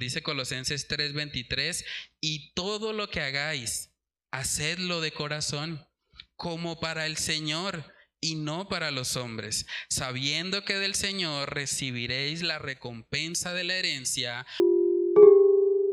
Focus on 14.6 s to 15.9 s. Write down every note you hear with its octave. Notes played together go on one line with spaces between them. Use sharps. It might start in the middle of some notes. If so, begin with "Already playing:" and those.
Already playing: F4 G4
G#4
G4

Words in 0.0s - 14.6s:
Dice Colosenses 3:23, y todo lo que hagáis, hacedlo de corazón, como para el Señor y no para los hombres, sabiendo que del Señor recibiréis la recompensa de la herencia,